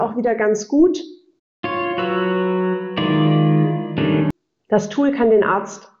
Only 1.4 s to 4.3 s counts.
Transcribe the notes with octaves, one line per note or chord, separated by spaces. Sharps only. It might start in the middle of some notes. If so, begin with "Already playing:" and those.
F4 C#5
F#3 F#4 B4 E6
D#3 G#3 E4 F4 D5
D#3 G3 A3 C#4 D4